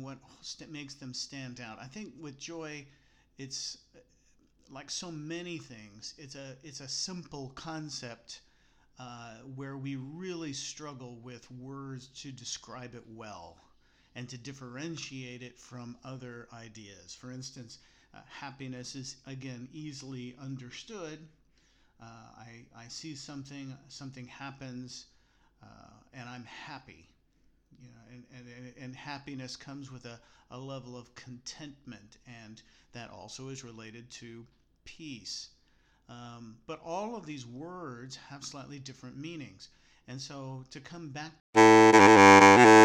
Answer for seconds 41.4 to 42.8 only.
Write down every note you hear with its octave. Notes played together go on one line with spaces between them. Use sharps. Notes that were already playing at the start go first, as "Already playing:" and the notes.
A2
A2
G2
A2
G2
G2
B2
A2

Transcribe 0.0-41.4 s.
what makes them stand out? I think with joy, it's uh, like so many things. It's a it's a simple concept uh, where we really struggle with words to describe it well and to differentiate it from other ideas. For instance, uh, happiness is again easily understood. Uh, I, I see something, something happens, uh, and I'm happy you know, and, and, and happiness comes with a, a level of contentment, and that also is related to peace. Um, but all of these words have slightly different meanings. And so to come back